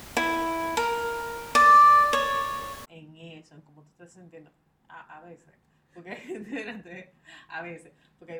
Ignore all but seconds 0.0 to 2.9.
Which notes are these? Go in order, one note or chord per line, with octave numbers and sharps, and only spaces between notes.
E4
A#4
D5
C#5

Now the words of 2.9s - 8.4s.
en eso, en cómo tú estás sintiendo. A, a veces. Porque, espérate, a veces. Porque hay